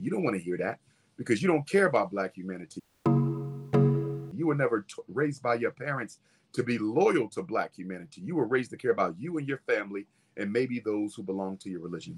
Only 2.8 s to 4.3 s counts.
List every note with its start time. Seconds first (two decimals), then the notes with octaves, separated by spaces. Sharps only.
3.06 C#3 F#3 A#3 E4 G#4
3.73 C#3 F#3 A#3 E4 G#4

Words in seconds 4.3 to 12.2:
You were never t- raised by your parents to be loyal to Black humanity. You were raised to care about you and your family and maybe those who belong to your religion.